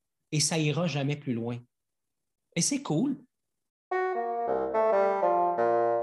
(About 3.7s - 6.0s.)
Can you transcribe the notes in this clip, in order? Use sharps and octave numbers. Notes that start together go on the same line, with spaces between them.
F#4
A#3
C2
A3
G3
F3
A#2